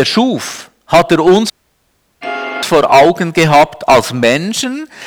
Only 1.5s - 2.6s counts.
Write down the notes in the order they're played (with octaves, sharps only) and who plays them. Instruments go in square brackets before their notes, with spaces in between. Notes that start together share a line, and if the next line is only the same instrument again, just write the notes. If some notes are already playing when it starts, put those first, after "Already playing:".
[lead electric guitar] C3 G#4 [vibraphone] E5 [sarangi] F5